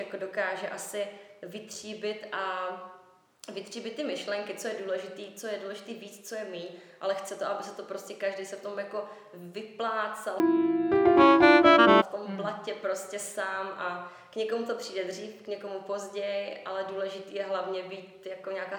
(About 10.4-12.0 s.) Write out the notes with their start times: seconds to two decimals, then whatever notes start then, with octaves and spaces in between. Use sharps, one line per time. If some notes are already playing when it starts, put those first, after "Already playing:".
Already playing: E4 F4
10.92 G4
11.05 F4
11.17 C#4 E4
11.40 D4 F4
11.64 D4 E4
11.78 A#3
11.87 G3 A3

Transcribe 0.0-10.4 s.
jako dokáže asi vytříbit a vytříbit ty myšlenky, co je důležitý, co je důležitý víc, co je míň, ale chce to, aby se to prostě každý se v tom jako vyplácal,